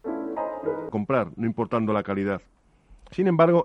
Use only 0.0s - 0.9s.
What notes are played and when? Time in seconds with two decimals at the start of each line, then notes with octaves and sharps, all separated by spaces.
0.04 A3 B3 C#4 D4 E4 F4
0.36 C5 C#5 D#5 G#5 A#5 B5
0.63 E3 D#4 G#4 A#4 B4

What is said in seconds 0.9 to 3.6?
comprar, no importando la calidad. Sin embargo,